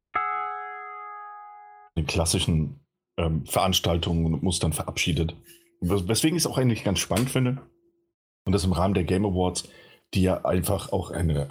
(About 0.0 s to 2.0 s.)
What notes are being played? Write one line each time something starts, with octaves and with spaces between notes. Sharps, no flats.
G#4 F#5 E6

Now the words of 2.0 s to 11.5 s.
den klassischen ähm, Veranstaltungen und Mustern verabschiedet. Wes- Weswegen ich es auch eigentlich ganz spannend finde. Und das im Rahmen der Game Awards, die ja einfach auch eine,